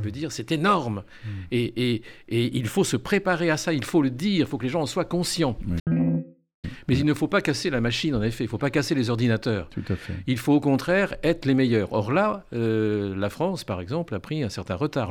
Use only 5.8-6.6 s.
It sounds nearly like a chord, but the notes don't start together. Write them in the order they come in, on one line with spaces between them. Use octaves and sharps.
E3 B3 C4